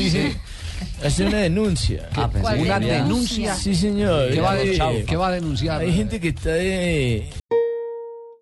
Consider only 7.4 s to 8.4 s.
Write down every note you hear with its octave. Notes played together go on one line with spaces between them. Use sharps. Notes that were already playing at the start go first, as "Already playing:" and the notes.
A#4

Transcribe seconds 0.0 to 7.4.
dice, hacer una denuncia. Ah, pensé ¿Cuál que una denuncia? Sí, señor. ¿Qué va, a, Eh, va a denunciar? Hay gente que está de,